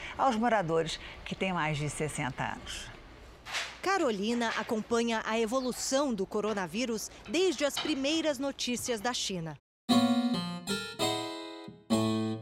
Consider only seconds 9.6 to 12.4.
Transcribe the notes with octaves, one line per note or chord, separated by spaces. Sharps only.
A#3 B3 F4 C#5
F3
A4 A#4 G#5
E4 G#4 C5 D#5 F#5
A2 A3 G#5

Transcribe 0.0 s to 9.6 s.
aos moradores que têm mais de 60 anos. Carolina acompanha a evolução do coronavírus desde as primeiras notícias da China.